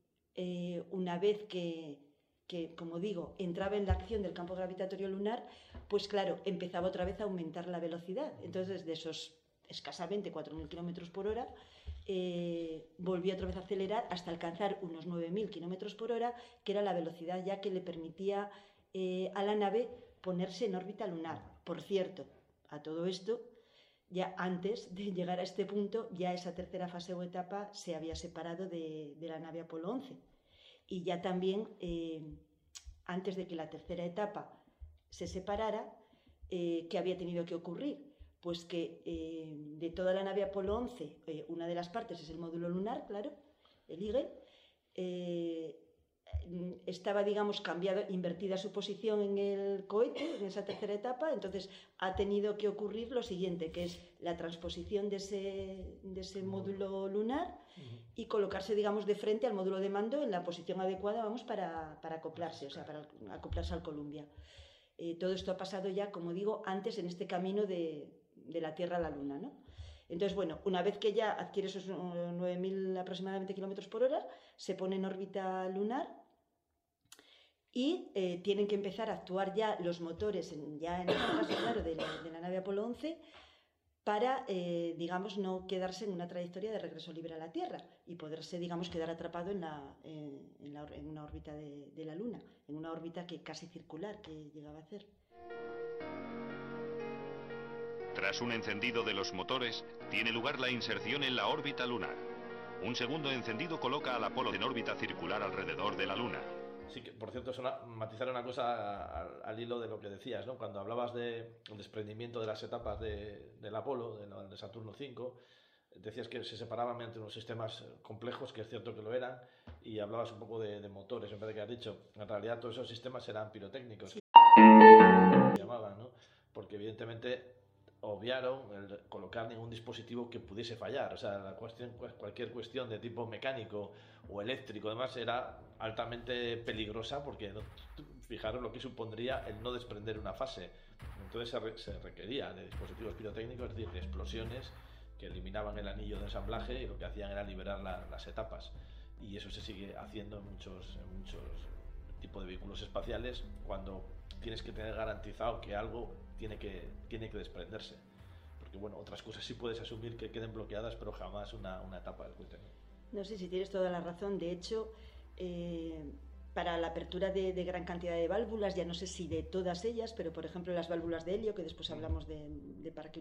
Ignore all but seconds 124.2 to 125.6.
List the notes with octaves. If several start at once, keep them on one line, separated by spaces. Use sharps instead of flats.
A#5
A2
A4
F#2
C2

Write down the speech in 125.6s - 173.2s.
que llamaban, ¿no? Porque evidentemente obviaron el colocar ningún dispositivo que pudiese fallar. O sea, la cuestión, cual- cualquier cuestión de tipo mecánico o eléctrico, además, era altamente peligrosa porque no- fijaros lo que supondría el no desprender una fase. Entonces se, re- se requería de dispositivos pirotécnicos, es decir, de explosiones que eliminaban el anillo de ensamblaje y lo que hacían era liberar la- las etapas. Y eso se sigue haciendo en muchos, en muchos tipos de vehículos espaciales cuando tienes que tener garantizado que algo tiene que, tiene que desprenderse. Porque bueno, otras cosas sí puedes asumir que queden bloqueadas, pero jamás una, una etapa del cohete. ¿no? No sé si tienes toda la razón. De hecho, eh, para la apertura de, de gran cantidad de válvulas, ya no sé si de todas ellas, pero por ejemplo las válvulas de helio, que después hablamos de, de para qué